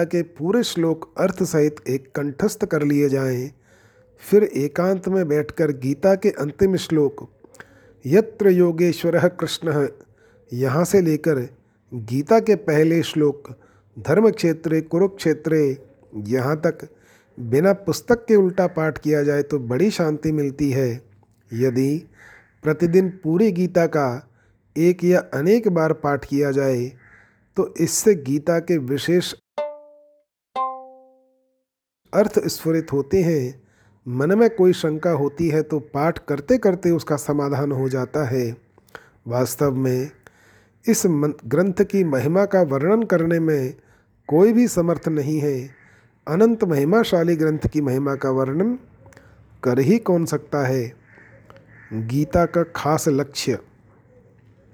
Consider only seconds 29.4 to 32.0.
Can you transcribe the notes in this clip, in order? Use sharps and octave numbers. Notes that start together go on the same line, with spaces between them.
D4
C4